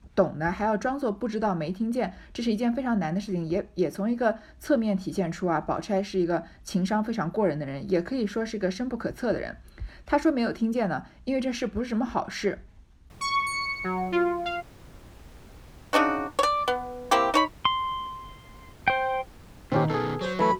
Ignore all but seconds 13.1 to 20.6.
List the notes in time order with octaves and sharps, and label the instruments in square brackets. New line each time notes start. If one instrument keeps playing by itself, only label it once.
[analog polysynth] C#6
C#7
F#3
F4
F5
[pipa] C#3 D4 D#4 F#4
C#5 D5
B3
A#3 C4 E4 G4
D#4 C#5 B5
[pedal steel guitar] C6
C5 G5
[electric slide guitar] A#2 [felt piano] D#3 D#4 [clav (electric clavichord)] C4 C#4 G4
[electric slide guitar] B2 D#3 [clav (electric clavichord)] G#4 A4 [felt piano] B4
[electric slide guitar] F#3 [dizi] C5
[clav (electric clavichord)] E3 A3 E4 [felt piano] F#4 [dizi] B5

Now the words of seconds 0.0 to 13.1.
懂的，还要装作不知道、没听见，这是一件非常难的事情。也也从一个侧面体现出啊，宝钗是一个情商非常过人的人，也可以说是个深不可测的人。他说没有听见呢，因为这事不是什么好事。